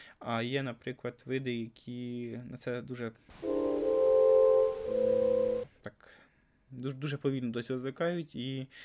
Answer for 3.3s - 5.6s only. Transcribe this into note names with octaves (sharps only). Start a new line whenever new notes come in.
D4 E4 G4 G#4 A#4 C5
G4 A4 A#4 C5
A2 B4 C5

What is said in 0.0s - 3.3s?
А є, наприклад, види, які на це дуже